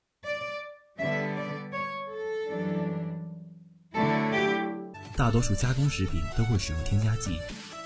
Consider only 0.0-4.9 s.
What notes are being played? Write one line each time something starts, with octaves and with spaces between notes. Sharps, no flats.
D5
D3 G3 B3 E5
D5
C#5
A4
F#2 E3 G3 D4
D3 F#3 A3 E4 A4
G4